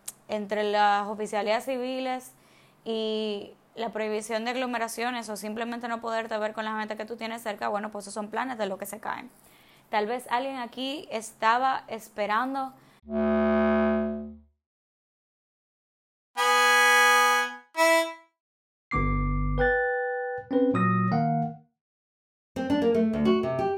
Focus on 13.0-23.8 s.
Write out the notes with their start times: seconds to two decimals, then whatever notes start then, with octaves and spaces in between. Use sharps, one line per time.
13.05 D2
16.38 B3 G#5
17.77 E4
18.91 G1 D3 B3 D6 C7
19.58 B4 G5 F#6 A6
20.51 C4 C#4 B4
20.74 A#2 F#3 D#6 E6 A#6
21.11 D#3 A#3 F5 F#5
22.56 C4
22.70 D4
22.82 A#3
22.94 A3
23.13 D2
23.25 F#4
23.43 C3
23.59 G4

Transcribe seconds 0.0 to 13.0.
entre las oficialidades civiles y la prohibición de aglomeraciones o simplemente no poderte ver con la gente que tú tienes cerca, bueno, pues esos son planes de lo que se caen. Tal vez alguien aquí estaba esperando